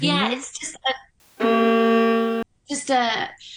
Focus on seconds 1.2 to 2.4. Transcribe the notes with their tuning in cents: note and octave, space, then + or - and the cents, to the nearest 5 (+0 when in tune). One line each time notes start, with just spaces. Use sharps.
A#3 -35 G4 +0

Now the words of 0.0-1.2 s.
Yeah, it's just a,